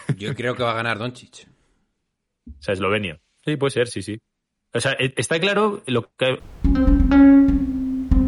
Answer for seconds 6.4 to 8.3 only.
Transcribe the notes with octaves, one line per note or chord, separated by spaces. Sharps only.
C#4
C4
C#4
C4
C#4
C4
C4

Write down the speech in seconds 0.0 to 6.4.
Yo creo que va a ganar Doncic. O sea, Eslovenia. Sí, puede ser, sí, sí. O sea, está claro, lo que,